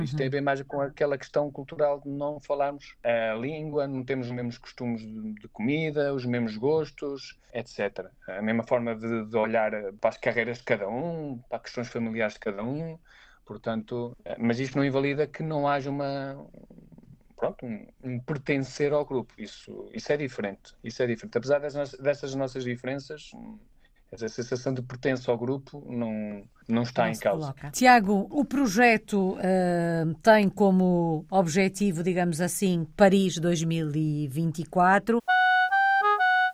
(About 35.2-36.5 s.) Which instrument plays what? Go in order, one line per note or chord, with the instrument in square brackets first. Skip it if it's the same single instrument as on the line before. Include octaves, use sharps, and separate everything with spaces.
[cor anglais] F#5
G5
G#4
F#5